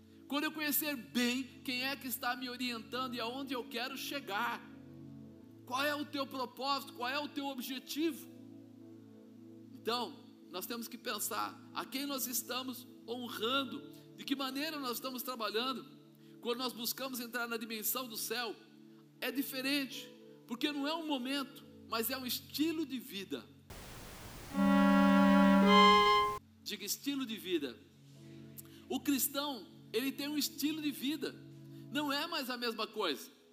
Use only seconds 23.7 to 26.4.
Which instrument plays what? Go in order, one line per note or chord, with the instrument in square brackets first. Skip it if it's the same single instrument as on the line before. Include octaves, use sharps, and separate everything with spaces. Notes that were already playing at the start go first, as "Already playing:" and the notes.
[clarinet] G3 [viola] C#4
[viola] G#4 C6